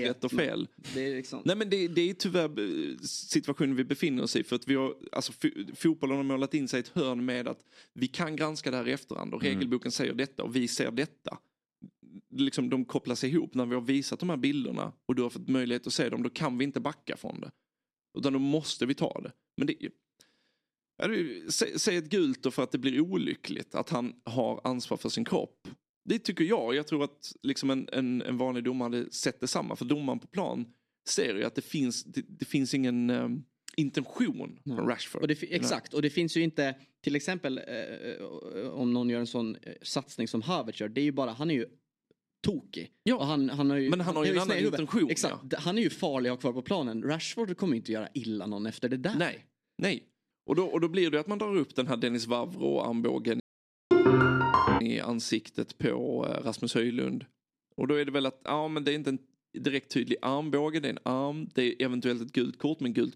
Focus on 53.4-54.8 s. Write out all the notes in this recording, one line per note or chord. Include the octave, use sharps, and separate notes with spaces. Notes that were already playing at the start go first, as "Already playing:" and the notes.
F4
C3
F6
A#5
C6
C#2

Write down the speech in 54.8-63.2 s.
i ansiktet på eh, Rasmus Höjlund. Och då är det väl att, ja men det är inte en direkt tydlig armbåge, det är en arm, det är eventuellt ett gult kort, men gult